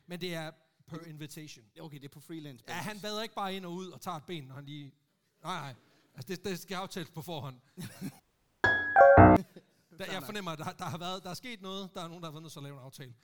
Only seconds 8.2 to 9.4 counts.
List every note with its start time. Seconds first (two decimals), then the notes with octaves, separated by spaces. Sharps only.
8.64 G#6
8.96 C#5 F5 G5
9.17 B1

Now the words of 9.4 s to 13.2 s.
der, jeg fornemmer, at der, der, har været, der er sket noget. Der er nogen, der har været nødt til at lave en aftale.